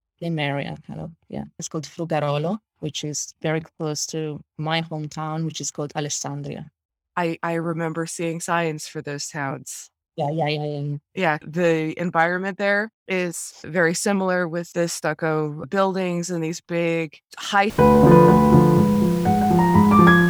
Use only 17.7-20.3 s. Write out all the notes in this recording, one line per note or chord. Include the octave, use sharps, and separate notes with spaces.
D2 B4
B4
D3 F3
B4
D2 B4
D3 F3
G#2
F3
G#2 F#5
F#5
F3
A#5
G#2 B5
D6
F3
G#6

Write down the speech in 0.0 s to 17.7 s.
same area, kind of. Yeah, it's called Frugarolo, which is very close to my hometown, which is called Alessandria. I I remember seeing signs for those towns. Yeah, yeah, yeah, yeah. Yeah, the environment there is very similar with the stucco buildings and these big high